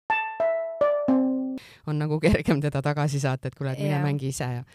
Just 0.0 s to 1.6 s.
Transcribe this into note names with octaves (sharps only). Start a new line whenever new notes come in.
A5
E5
D5
C4